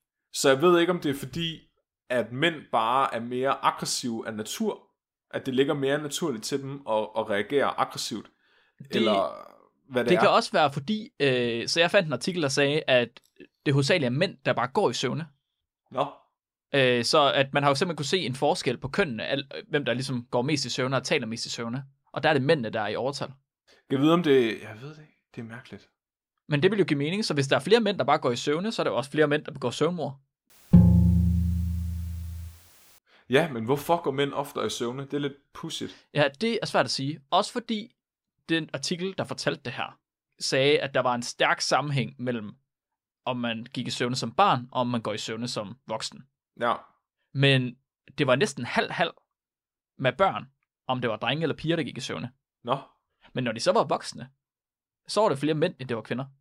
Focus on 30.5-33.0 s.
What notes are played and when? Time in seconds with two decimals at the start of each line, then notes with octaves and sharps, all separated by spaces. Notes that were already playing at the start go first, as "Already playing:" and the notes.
30.73 E2 A2 E3 F3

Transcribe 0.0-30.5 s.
Så jeg ved ikke, om det er fordi, at mænd bare er mere aggressive af natur, at det ligger mere naturligt til dem at, at reagere aggressivt, det, eller hvad det, det er. kan også være fordi, øh, så jeg fandt en artikel, der sagde, at det hovedsageligt er mænd, der bare går i søvne. Nå. Øh, så at man har jo simpelthen kunne se en forskel på kønnene, al, hvem der ligesom går mest i søvne og taler mest i søvne. Og der er det mændene, der er i overtal. Jeg ved om det... Jeg ved det ikke. Det er mærkeligt. Men det vil jo give mening, så hvis der er flere mænd, der bare går i søvne, så er der også flere mænd, der begår søvnmord.